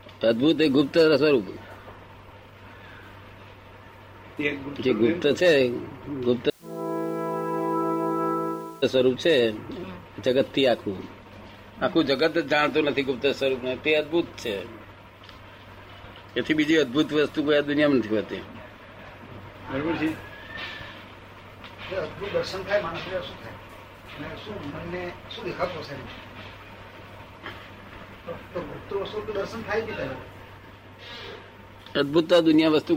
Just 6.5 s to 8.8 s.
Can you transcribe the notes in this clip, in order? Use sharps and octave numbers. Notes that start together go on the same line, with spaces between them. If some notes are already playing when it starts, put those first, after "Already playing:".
E3 A3 E4 G4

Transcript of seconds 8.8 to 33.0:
સ્વરૂપ છે જગતથી આખું. આખું જગત જ જાણતું નથી ગુપ્ત સ્વરૂપ તે અદભુત છે. એથી બીજી અદભુત વસ્તુ કોઈ આ દુનિયામાં નથી હોતી. બરોબર છે. અદભુત દર્શન થાય માણસ શું થાય શું મનને શું દેખાતો હશે એમ? તો- તો ગુપ્ત વસ્તુ તો દર્શન થાય જ નહીં પહેલા. અદભુત આ દુનિયા વસ્તુ